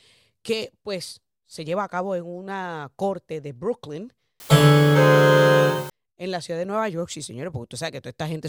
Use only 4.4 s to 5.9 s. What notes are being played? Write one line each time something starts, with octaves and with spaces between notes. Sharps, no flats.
E2 D3 E3 C#5
F#3 G#3 C5